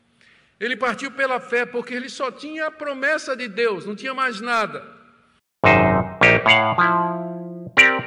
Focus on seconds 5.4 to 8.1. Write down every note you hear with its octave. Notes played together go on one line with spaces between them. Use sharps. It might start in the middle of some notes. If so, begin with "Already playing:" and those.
G#1 F#2 C3 D#4 C5
A#1 A#3 D#4 G4
A2 C#5 F5 F#5
F3 E4
C4 G4 A#4 D5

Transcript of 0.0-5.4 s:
Ele partiu pela fé porque ele só tinha a promessa de Deus, não tinha mais nada.